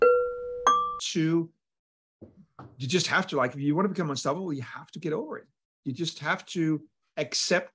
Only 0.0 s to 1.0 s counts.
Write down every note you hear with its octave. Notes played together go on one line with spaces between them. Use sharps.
B4
D6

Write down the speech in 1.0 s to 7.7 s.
to. You just have to like if you want to become unstoppable, you have to get over it you just have to accept